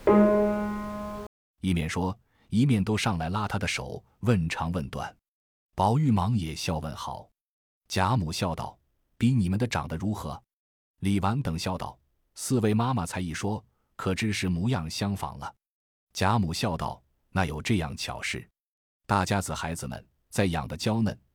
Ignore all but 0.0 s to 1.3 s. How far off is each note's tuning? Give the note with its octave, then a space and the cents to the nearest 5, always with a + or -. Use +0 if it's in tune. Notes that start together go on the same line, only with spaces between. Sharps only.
G#3 +5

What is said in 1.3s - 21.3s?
一面说，一面都上来拉他的手，问长问短。宝玉忙也笑问好。贾母笑道：“比你们的长得如何？”李纨等笑道：“四位妈妈才一说，可知是模样相仿了。”贾母笑道：“那有这样巧事？大家子孩子们在养的娇嫩，